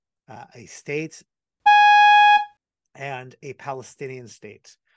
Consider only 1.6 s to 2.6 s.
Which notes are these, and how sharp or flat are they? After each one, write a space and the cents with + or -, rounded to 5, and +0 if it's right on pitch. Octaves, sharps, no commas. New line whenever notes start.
G#5 +0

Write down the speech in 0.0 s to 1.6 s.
uh, a state,